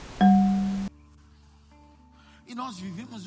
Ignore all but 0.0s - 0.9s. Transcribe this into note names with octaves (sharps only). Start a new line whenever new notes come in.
G3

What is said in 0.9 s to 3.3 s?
E nós vivemos